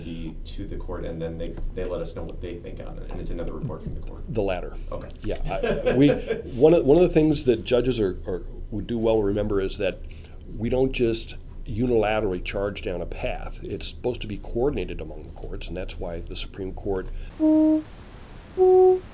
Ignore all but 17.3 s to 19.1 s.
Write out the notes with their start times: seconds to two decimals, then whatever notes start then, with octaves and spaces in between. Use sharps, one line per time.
17.41 D#4
18.59 F#4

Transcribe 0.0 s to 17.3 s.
to be to the court, and then they, they let us know what they think on it, and it's another report from the court? The latter. Okay. Yeah. I, we one of one of the things that judges are, are would do well to remember is that we don't just unilaterally charge down a path. It's supposed to be coordinated among the courts, and that's why the Supreme Court